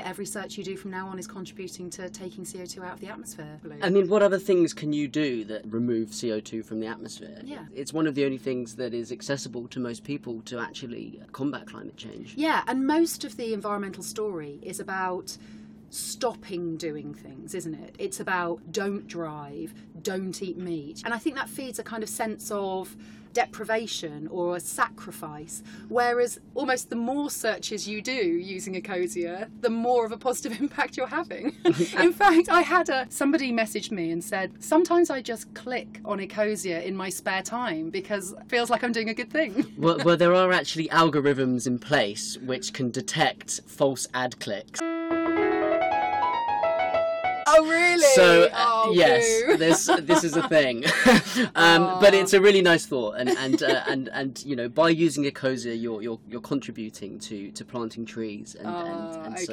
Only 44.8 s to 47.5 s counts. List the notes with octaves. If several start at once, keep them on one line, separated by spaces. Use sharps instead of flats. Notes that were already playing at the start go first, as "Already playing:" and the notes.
Already playing: E4
E4
E4
G#4
F#4
F#4
D#5
E5
F#5
G#5
F#5
G#5
B5
A#5
G#5
E5
F#5
E5
F#5